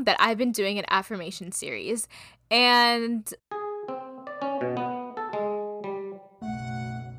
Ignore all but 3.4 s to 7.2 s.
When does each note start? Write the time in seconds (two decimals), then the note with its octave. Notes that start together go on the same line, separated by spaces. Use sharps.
3.51 G#4
3.88 C4
4.27 D5
4.42 C#4
4.61 B2
4.77 B3
5.17 A4
5.33 G#3
5.84 G3
6.42 F#1 B1 A3 F#5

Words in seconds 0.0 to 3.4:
that I've been doing an affirmation series, and